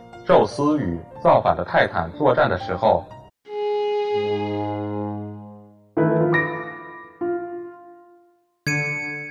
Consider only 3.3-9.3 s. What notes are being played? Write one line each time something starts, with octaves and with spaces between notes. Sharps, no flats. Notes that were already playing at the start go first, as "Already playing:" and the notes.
G#4
G#2
D#3 E3 A3 E4 B4
F3 F4
B5 D6 A#6 D7
F4
D3 G#6 C#7 D#7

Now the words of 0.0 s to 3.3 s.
宙斯与造反的泰坦作战的时候，